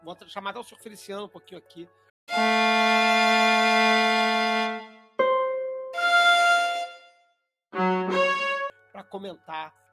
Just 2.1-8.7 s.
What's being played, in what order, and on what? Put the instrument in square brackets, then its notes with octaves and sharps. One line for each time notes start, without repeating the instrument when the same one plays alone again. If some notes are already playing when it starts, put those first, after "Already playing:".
[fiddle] A3 F5
[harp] C5
[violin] F5 [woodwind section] F6
[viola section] F#3
C#5